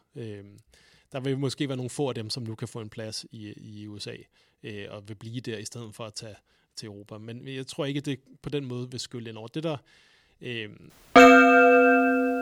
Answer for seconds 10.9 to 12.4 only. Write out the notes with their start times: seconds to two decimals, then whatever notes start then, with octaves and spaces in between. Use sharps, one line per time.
11.16 C4 B4 F5 F6 G6 E7